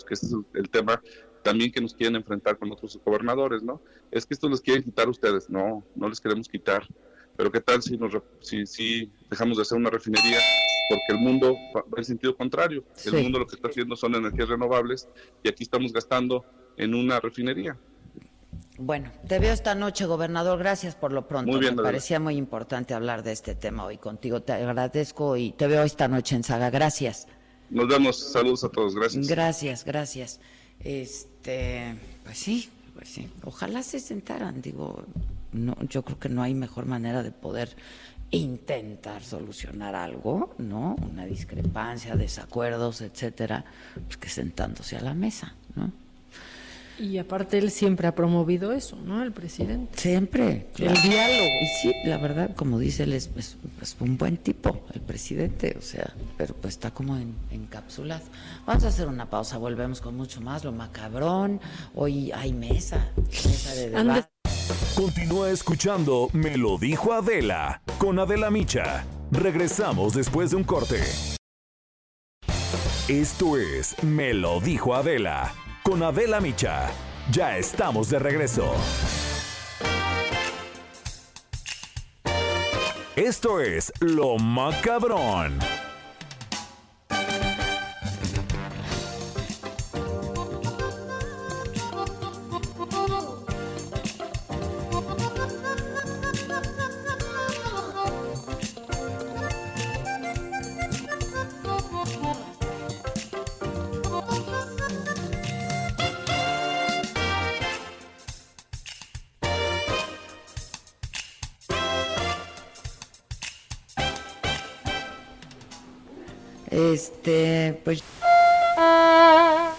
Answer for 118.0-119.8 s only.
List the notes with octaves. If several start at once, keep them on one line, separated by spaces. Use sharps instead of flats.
F5
E4